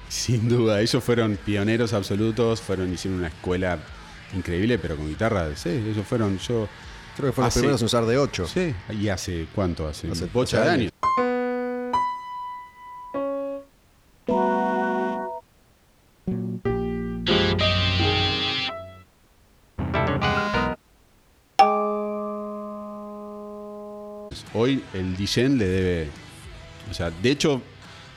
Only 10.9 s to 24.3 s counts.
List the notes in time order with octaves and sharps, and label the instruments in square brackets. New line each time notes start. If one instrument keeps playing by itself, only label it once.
[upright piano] C6
B3
B5
C#4
[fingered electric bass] G3 A3 B3 [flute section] F#4 [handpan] B4 [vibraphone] E5 A#5
[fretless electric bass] A#2 F#3
[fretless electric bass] A#1 A#2 [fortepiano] G4
[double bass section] F#2 [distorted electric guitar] E3 [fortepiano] F3 G#3 G4
[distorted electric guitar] C4 G4 [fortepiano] D#5
[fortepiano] D#3 G#4
E5
[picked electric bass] E2 G2 C3
[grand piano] F1 C#2 [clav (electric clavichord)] G3 E4 A4
[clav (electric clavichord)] D3 C#4
[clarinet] G#3 [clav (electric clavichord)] G4 G#4 F#5
[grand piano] F6 E7
[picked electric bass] B1 [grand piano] E2 D#5 D#6 [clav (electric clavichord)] B3 A#4
[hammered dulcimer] G#3 D6 [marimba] G5